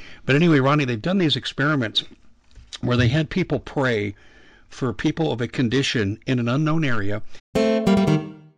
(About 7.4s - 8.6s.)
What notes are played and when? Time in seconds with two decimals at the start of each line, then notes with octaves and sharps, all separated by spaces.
7.55 A3 C4
7.87 G3 A#3
7.97 G3 A#3
8.07 D#3 G3